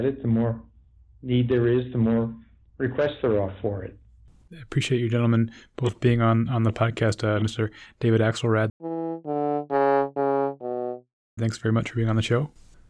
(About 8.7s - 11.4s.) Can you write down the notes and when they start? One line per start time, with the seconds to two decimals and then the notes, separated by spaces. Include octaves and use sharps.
8.82 E3
9.26 D3
9.71 C#3
10.16 C#3
10.61 B2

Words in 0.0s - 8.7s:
it, the more need there is, the more requests there are for it. I appreciate you gentlemen both being on, on the podcast. Uh, Mr. David Axelrad,